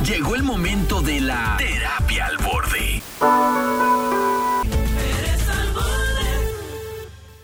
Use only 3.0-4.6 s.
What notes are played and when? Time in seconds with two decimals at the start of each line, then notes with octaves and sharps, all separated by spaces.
3.21 B3 D4 A4
3.55 C#5
3.80 B4
4.11 G4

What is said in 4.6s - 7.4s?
Mujeres al borde.